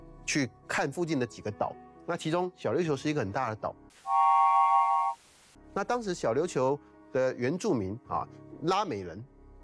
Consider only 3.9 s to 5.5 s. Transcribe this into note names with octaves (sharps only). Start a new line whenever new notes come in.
F5 G5 A#5 C#6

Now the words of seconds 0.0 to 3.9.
去看附近的几个岛，那其中小琉球是一个很大的岛。